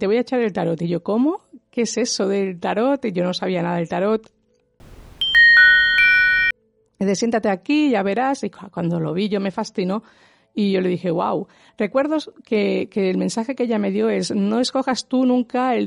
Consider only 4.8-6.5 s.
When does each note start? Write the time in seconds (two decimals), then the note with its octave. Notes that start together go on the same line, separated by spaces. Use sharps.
5.21 G7
5.35 A#6
5.57 F#6
5.98 D7